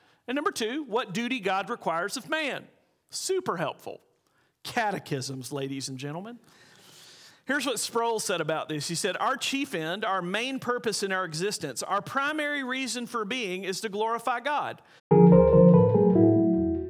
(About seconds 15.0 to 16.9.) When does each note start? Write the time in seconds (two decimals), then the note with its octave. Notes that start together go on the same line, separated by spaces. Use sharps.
15.11 D3 F3 G#4 A#4
15.32 D2 A#4 C5
15.53 D3 F3 A#4 C5
15.73 A2 A4 B4
15.94 F#3 A3 G#4 A#4
16.15 A2 E4 F#4
16.36 F#3 A3
16.57 E2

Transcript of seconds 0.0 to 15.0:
And number two, what duty God requires of man. Super helpful. Catechisms, ladies and gentlemen. Here's what Sproul said about this. He said, Our chief end, our main purpose in our existence, our primary reason for being is to glorify God.